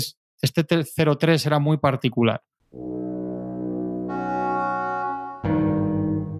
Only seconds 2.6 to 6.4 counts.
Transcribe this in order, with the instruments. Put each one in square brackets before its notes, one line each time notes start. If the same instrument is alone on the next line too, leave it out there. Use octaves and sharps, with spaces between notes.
[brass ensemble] B1
[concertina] C#4 F#4
[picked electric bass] G#1 G2 D#3